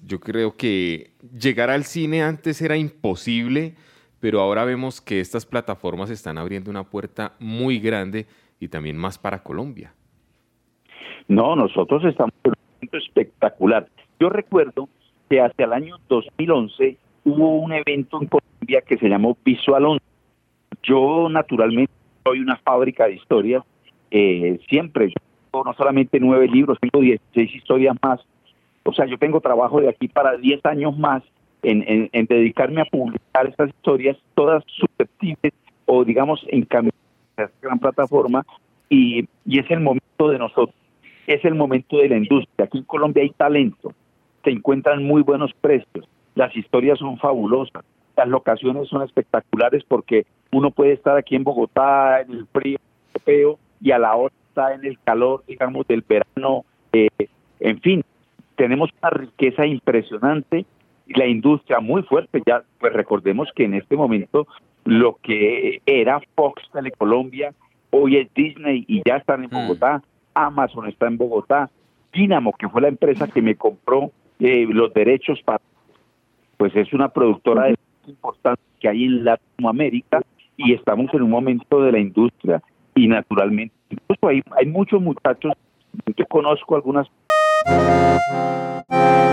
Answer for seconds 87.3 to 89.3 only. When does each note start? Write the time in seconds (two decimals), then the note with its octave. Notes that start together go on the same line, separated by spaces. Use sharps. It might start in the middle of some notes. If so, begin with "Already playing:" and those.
Already playing: D#5
87.66 F2 C#3 F3 F5
87.77 D#5
87.88 F5
88.28 C#3 F3 C4
88.91 C#3 F3 C4 G5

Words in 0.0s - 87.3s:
Yo creo que llegar al cine antes era imposible, pero ahora vemos que estas plataformas están abriendo una puerta muy grande y también más para Colombia. No, nosotros estamos en un momento espectacular. Yo recuerdo que hacia el año 2011 hubo un evento en Colombia que se llamó Visual 11. Yo naturalmente soy una fábrica de historias, eh, siempre, no solamente nueve libros, tengo 16 historias más. O sea, yo tengo trabajo de aquí para 10 años más en, dedicarme a publicar estas historias, todas susceptibles o digamos en camino a esta gran plataforma y, y es el momento de nosotros, es el momento de la industria. Aquí en Colombia hay talento, se encuentran muy buenos precios, las historias son fabulosas, las locaciones son espectaculares porque uno puede estar aquí en Bogotá en el frío europeo y a la hora está en el calor, digamos, del verano. Eh, en fin, tenemos una riqueza impresionante y la industria muy fuerte. Ya, pues recordemos que en este momento lo que era Fox Telecolombia, hoy es Disney y ya están en mm. Bogotá. Amazon está en Bogotá. Dynamo, que fue la empresa que me compró eh, los derechos para, pues es una productora de importante que hay en Latinoamérica y estamos en un momento de la industria y naturalmente incluso hay, hay muchos muchachos, yo conozco algunas